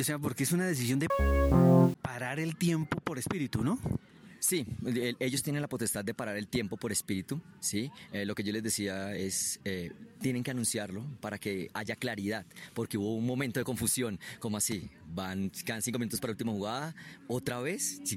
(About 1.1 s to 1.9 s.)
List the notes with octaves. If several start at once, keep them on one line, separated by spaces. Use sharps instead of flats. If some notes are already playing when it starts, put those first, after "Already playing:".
Already playing: C#5
C#2
C3 F3